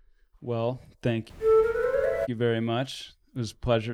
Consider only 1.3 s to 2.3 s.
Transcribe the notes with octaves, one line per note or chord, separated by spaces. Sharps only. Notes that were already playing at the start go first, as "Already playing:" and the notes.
A4
A#4
B4
C5
C#5
E5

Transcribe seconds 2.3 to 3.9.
you very much. It was a pleasure